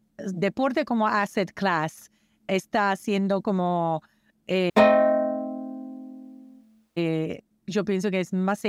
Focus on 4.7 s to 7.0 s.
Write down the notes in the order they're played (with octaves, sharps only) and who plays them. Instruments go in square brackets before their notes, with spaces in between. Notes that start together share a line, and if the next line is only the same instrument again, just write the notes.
[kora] A3 C4 D#4 D#5